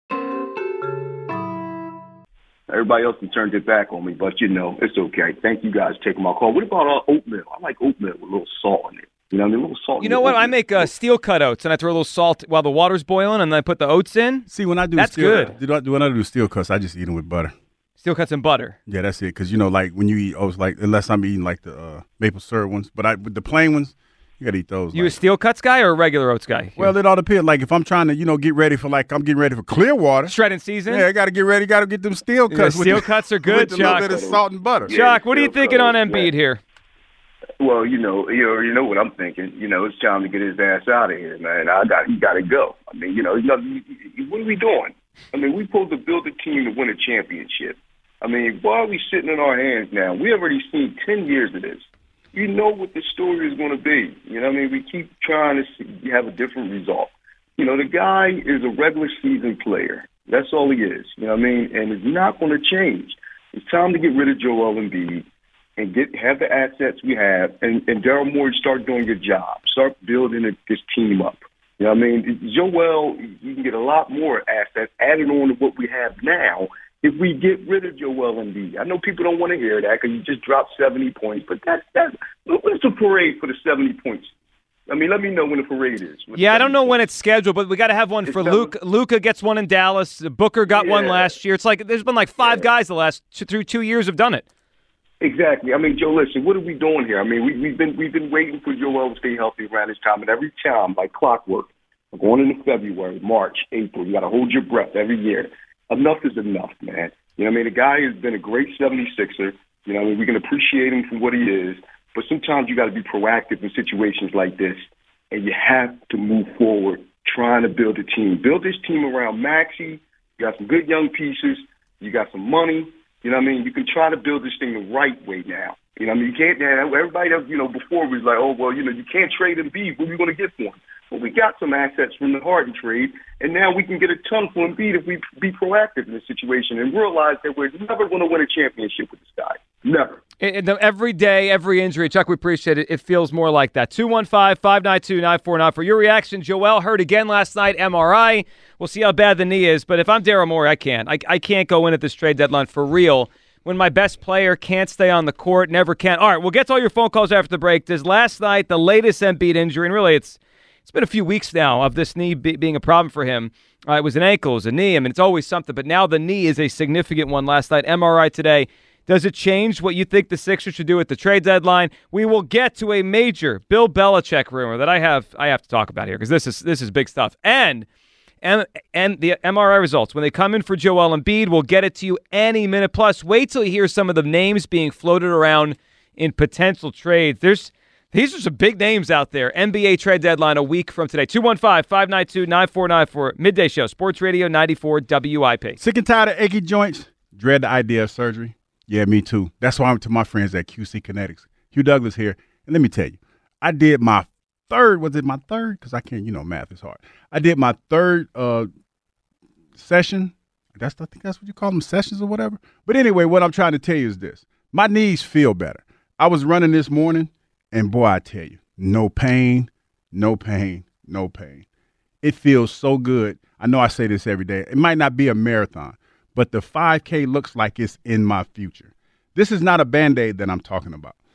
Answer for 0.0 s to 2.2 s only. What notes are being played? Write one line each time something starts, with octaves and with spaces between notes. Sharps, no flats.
B3 C#4 A#4 C5 C6
G4
F#4 G4 A4
C#3 G4 G#4
A2 F#3 E4 D#6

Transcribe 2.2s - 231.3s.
Everybody else can turn it back on me, but you know, it's okay. Thank you guys for taking my call. What about uh, oatmeal? I like oatmeal with a little salt in it. You know, I mean, a little salt. You know the what? I make uh, steel cut oats and I throw a little salt while the water's boiling and then I put the oats in. See, when I do That's steel, good. Do I, do when I do steel cuts, I just eat them with butter. Steel cuts and butter. Yeah, that's it. Because you know, like when you eat oats, like unless I'm eating like the uh, maple syrup ones, but I with the plain ones, you gotta eat those. You a steel cuts guy or a regular oats guy? Well, it all depends. Like if I'm trying to, you know, get ready for like I'm getting ready for clear water, shredding season. Yeah, I got to get ready. Got to get them steel Yeah, cuts. with steel the- cuts are good, with a little bit of salt and butter. Chuck, what are you thinking on Embiid here? Well, you know, you already know what I'm thinking. You know, it's time to get his ass out of here, man. I got, he got to go. I mean, you know, you know, you- you- what are we doing? I mean, we supposed to build a team to win a championship. I mean, why are we sitting in our hands now? We already seen ten years of this. You know what the story is going to be. You know, what I mean, we keep trying to see, have a different result. You know, the guy is a regular season player. That's all he is. You know what I mean? And it's not going to change. It's time to get rid of Joel Embiid and get have the assets we have, and, and Daryl Morey start doing your job. Start building it, this team up. You know what I mean? Joel, you can get a lot more assets added on to what we have now if we get rid of Joel Embiid. I know people don't want to hear that because you just dropped 70 points, but that's that's what's the parade for the 70 points? I mean, let me know when the parade is. Yeah, I don't know when it's scheduled, but we got to have one for Luke. Luka gets one in Dallas. Booker got one last year. It's like there's been like five guys the last two, through two years have done it. Exactly. I mean, Joe, listen, what are we doing here? I mean, we, we've been we've been waiting for Joel to stay healthy around this time, and every time, like clockwork, we're going into February, March, April. You got to hold your breath every year. Enough is enough, man. You know, what I mean, the guy has been a great 76er. You know, I mean, we can appreciate him for what he is, but sometimes you got to be proactive in situations like this, and you have to move forward, trying to build a team. Build this team around Maxey. You got some good young pieces. You got some money. You know what I mean? You can try to build this thing the right way now. You know what I mean? You can't, everybody else, you know, before was like, oh, well, you know, you can't trade and Embiid. What are we going to get for him? Well, we got some assets from the Harden trade, and now we can get a ton for Embiid if we be proactive in this situation and realize that we're never going to win a championship with this guy. Never. It- every day, every injury, Chuck, we appreciate it. It feels more like that. 215 592 9494. Your reaction, Joel hurt again last night, MRI. We'll see how bad the knee is. But if I'm Daryl Morey, I can't. I, I can't go in at this trade deadline for real when my best player can't stay on the court, never can. All right, we'll get to all your phone calls after the break. Does last night, the latest Embiid injury, and really it's it's been a few weeks now of this knee be, being a problem for him. Uh, it was an ankle, it was a knee. I mean, it's always something, but now the knee is a significant one. Last night, MRI today. Does it change what you think the Sixers should do at the trade deadline? We will get to a major Bill Belichick rumor that I have I have to talk about here because this is this is big stuff. And and and the MRI results when they come in for Joel Embiid, we'll get it to you any minute. Plus, wait till you hear some of the names being floated around in potential trades. There's these are some big names out there. NBA trade deadline a week from today. 215 592 9494. Midday show. Sports Radio 94 WIP. Sick and tired of achy joints? Dread the idea of surgery? Yeah, me too. That's why I'm to my friends at QC Kinetics. Hugh Douglas here. And let me tell you, I did my third, was it my third? Because I can't, you know, math is hard. I did my third uh, session. That's I think that's what you call them, sessions or whatever. But anyway, what I'm trying to tell you is this. My knees feel better. I was running this morning, and boy, I tell you, no pain, no pain, no pain. It feels so good. I know I say this every day. It might not be a marathon, but the 5K looks like it's in my future. This is not a band aid that I'm talking about.